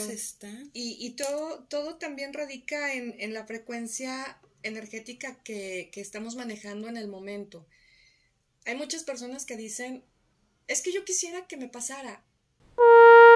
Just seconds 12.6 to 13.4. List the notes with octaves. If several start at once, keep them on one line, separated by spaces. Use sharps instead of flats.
A#4